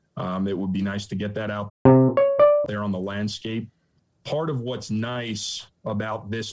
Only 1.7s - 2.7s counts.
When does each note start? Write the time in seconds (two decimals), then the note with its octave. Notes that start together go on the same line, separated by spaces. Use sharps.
1.85 C3
2.17 C#5
2.39 D5